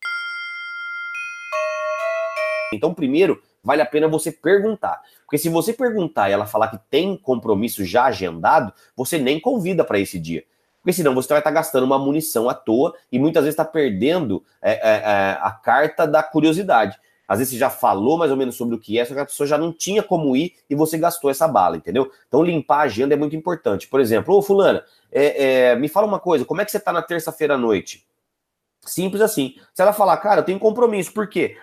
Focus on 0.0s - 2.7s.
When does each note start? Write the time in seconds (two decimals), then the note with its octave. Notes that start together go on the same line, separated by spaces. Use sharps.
0.02 F6 C7
1.15 D#7
1.52 D#5 C#6 E7
1.98 E5
2.36 D#5 D7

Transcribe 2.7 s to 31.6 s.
Então, primeiro, vale a pena você perguntar. Porque se você perguntar e ela falar que tem compromisso já agendado, você nem convida para esse dia. Porque senão você vai estar gastando uma munição à toa e muitas vezes está perdendo é, é, é, a carta da curiosidade. Às vezes você já falou mais ou menos sobre o que é, só que a pessoa já não tinha como ir e você gastou essa bala, entendeu? Então limpar a agenda é muito importante. Por exemplo, ô fulana, é, é, me fala uma coisa, como é que você está na terça-feira à noite? Simples assim. Se ela falar, cara, eu tenho compromisso, por quê?